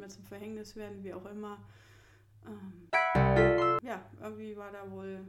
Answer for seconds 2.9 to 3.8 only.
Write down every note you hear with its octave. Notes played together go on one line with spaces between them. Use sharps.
E5 F#5 B5 G#6 B6 D7
C2
F4 A4 B6
C6 E6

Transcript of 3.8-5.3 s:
ja, irgendwie war da wohl